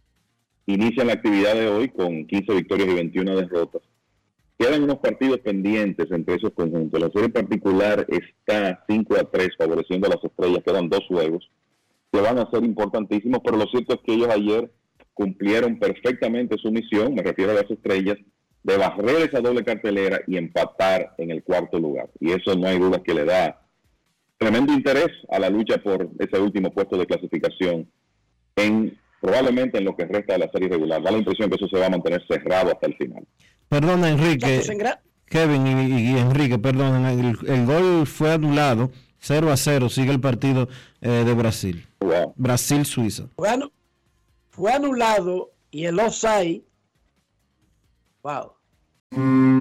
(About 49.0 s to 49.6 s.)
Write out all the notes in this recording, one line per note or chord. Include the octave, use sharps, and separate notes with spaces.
C3